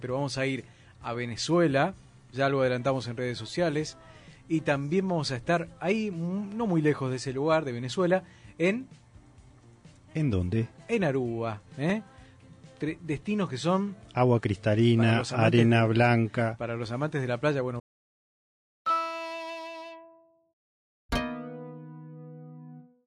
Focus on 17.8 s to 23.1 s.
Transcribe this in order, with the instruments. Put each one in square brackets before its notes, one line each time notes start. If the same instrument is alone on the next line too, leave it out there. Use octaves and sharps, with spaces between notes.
[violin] E4 [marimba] E6
[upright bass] D#3 [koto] A#3 D#5 [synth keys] B3